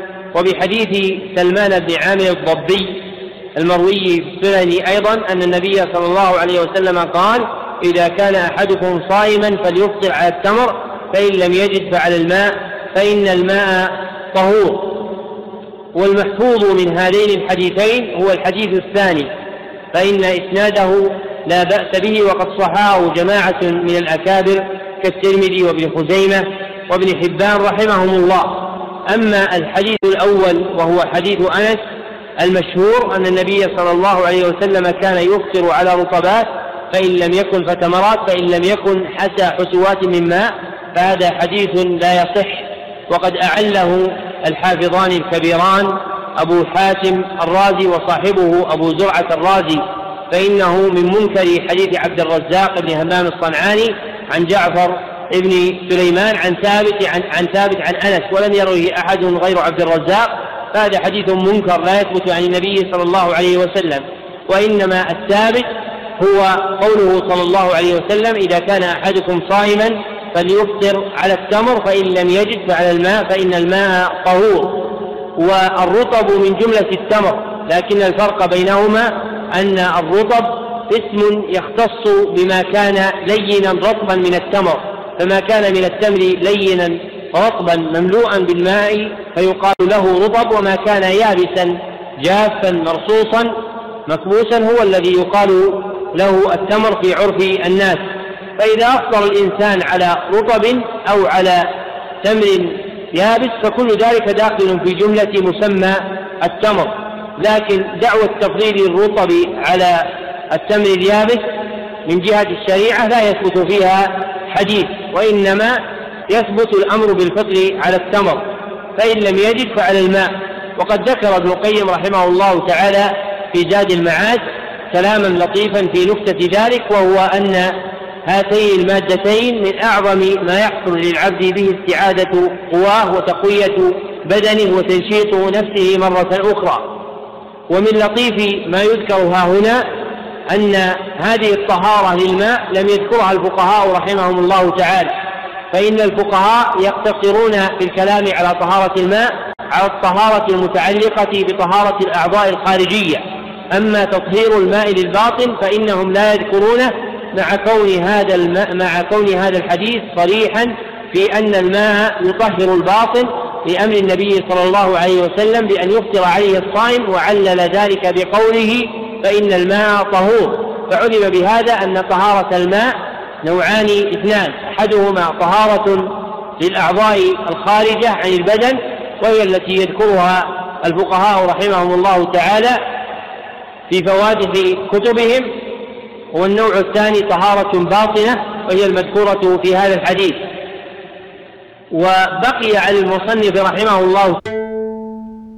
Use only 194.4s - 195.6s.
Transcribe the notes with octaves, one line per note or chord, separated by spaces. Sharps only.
A3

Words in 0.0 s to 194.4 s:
وبحديث سلمان بن عامر الضبي المروي في السنن أيضا أن النبي صلى الله عليه وسلم قال إذا كان أحدكم صائما فليفطر على التمر فإن لم يجد فعلى الماء فإن الماء طهور. والمحفوظ من هذين الحديثين هو الحديث الثاني فإن إسناده لا بأس به وقد صحاه جماعة من الأكابر كالترمذي وابن خزيمة. وابن حبان رحمهم الله. أما الحديث الأول وهو حديث أنس المشهور أن النبي صلى الله عليه وسلم كان يفطر على رطبات فإن لم يكن فتمرات فإن لم يكن حسى حسوات من ماء فهذا حديث لا يصح. وقد أعله الحافظان الكبيران أبو حاتم الرازي وصاحبه أبو زرعة الرازي فإنه من منكر حديث عبد الرزاق بن همام الصنعاني عن جعفر ابن سليمان عن ثابت عن, عن ثابت عن أنس ولم يروه أحد غير عبد الرزاق. فهذا حديث منكر لا يثبت عن النبي صلى الله عليه وسلم. وإنما الثابت هو قوله صلى الله عليه وسلم إذا كان أحدكم صائما فليفطر على التمر فإن لم يجد فعلى الماء فإن الماء طهور. والرطب من جملة التمر لكن الفرق بينهما أن الرطب اسم يختص بما كان لينا رطبا من التمر. فما كان من التمر لينا رطبا مملوءا بالماء فيقال له رطب وما كان يابسا جافا مرصوصا مكبوسا هو الذي يقال له التمر في عرف الناس. فإذا أفطر الإنسان على رطب أو على تمر يابس فكل ذلك داخل في جملة مسمى التمر. لكن دعوة تفضيل الرطب على التمر اليابس من جهة الشريعة لا يثبت فيها حديث وإنما يثبت الأمر بالفطر على التمر فإن لم يجد فعلى الماء. وقد ذكر ابن القيم رحمه الله تعالى في زاد المعاد كلاما لطيفا في نكتة ذلك وهو أن هاتين المادتين من أعظم ما يحصل للعبد به استعادة قواه وتقوية بدنه وتنشيط نفسه مرة أخرى. ومن لطيف ما يذكر ها هنا أن هذه الطهارة للماء لم يذكرها الفقهاء رحمهم الله تعالى فإن الفقهاء يقتصرون في الكلام على طهارة الماء على الطهارة المتعلقة بطهارة الأعضاء الخارجية. أما تطهير الماء للباطن فإنهم لا يذكرونه مع كون هذا الماء مع كون هذا الحديث صريحا في أن الماء يطهر الباطن لأمر النبي صلى الله عليه وسلم بأن يفطر عليه الصائم وعلل ذلك بقوله فإن الماء طهور. فعلم بهذا أن طهارة الماء نوعان اثنان. أحدهما طهارة للأعضاء الخارجة عن البدن وهي التي يذكرها الفقهاء رحمهم الله تعالى في فواتح كتبهم. والنوع الثاني طهارة باطنة وهي المذكورة في هذا الحديث. وبقي على المصنف رحمه الله